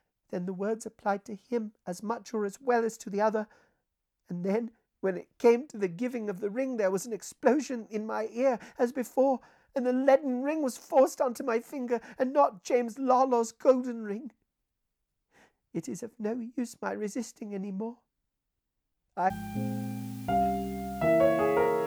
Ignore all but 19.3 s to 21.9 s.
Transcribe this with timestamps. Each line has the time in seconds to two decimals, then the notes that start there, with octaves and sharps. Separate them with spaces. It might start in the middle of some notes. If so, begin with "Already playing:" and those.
Already playing: G#1 G#2 F3 G#3 G5
19.54 A#2 G#3 C4
20.28 C2 C3 G3 C#4 G4 F5
21.01 C#3 E3 A#3 E4 A#4 E5
21.20 C#5
21.39 G#4
21.57 A#4